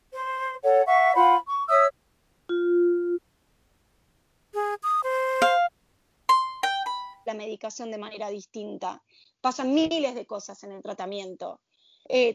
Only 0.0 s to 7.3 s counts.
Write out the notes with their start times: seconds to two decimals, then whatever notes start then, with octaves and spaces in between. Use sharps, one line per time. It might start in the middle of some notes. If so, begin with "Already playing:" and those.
0.13 C5
0.63 A4 C#5 F#5
0.86 E5 F#5 C#6
1.14 F4 C5 F#5 B5
1.46 C#6
1.68 C#5 E5 D#6 E6
2.49 F4
4.54 G#4
4.83 D#6
5.04 C5
5.42 F5
6.29 C6
6.63 G5
6.86 B5